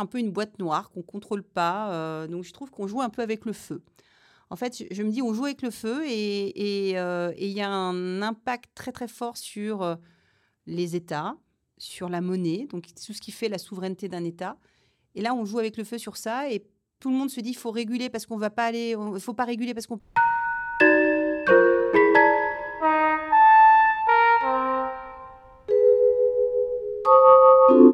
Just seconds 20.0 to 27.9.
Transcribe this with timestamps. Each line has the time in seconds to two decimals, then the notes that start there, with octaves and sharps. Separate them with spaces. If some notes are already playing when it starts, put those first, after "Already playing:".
20.16 A#5 F#6
20.80 D#4 F#4 D5 G#6 A6 E7
21.47 F4 A#4 C5 C#6 G6
21.93 E4 G#4 B5 B6
22.15 D5 A5 A#5 G#6 B6
22.81 D#4
23.32 A5
24.08 A#4
24.43 C4
25.68 G#4 B4
27.05 C5 A5 C#6 D#6
27.68 C4 D4 F4 F#4 A4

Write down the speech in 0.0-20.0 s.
un peu une boîte noire qu'on contrôle pas Donc je trouve qu'on joue un peu avec le feu en fait, je me dis, on joue avec le feu et euh, il y a un impact très très fort sur euh, les États, sur la monnaie, donc tout ce qui fait la souveraineté d'un État. Et là, on joue avec le feu sur ça et tout le monde se dit, faut réguler parce qu'on va pas aller, faut pas réguler parce qu'on ne